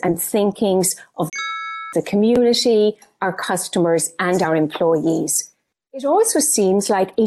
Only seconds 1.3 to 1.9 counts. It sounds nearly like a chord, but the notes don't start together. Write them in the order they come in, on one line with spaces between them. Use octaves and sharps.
C#7 G#6 E6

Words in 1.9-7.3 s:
the community, our customers, and our employees. It also seems like a